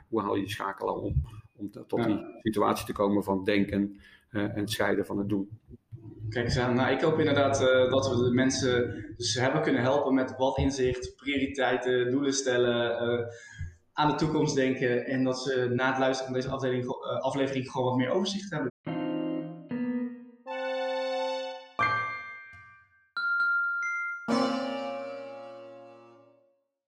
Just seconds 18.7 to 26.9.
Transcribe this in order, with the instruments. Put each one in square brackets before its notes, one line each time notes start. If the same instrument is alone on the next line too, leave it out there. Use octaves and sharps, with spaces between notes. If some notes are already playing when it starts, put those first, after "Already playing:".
[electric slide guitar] E3 C4 D4 D#4 F4
A#3 B3
[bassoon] C4 [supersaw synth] F#5 A5
[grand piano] D6 G6 C7
[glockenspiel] F6
F6
C7
[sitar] A#2 C#4 D5 [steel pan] A#3 C4